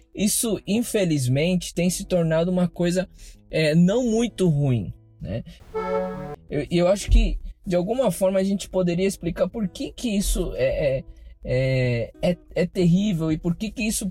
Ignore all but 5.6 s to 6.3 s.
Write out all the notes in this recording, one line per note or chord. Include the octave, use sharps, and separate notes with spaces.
F#3 A4
D3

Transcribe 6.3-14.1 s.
Eu, eu acho que de alguma forma a gente poderia explicar por que, que isso é, é é, é, é, terrível e por que, que isso